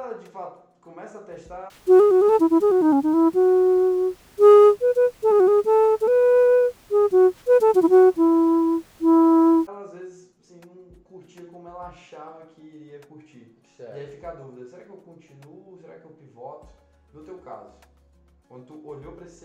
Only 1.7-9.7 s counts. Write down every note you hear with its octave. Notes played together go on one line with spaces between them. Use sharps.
F#4
G#4
F#4
G#4
A4
E4
E4
G#4
F#4
D#4
C#4
D#4
E4
F#4
G#4
B4
B4
A4
G#4
F#4
G#4
A4
A4
B4
G#4
F#4
B4
A4
F#4
E4
F#4
E4
E4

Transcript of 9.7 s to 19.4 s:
ela às vezes assim, não curtia como ela achava que iria curtir. Certo. E aí fica a dúvida: será que eu continuo? Será que eu pivoto? No teu caso, quando tu olhou para esse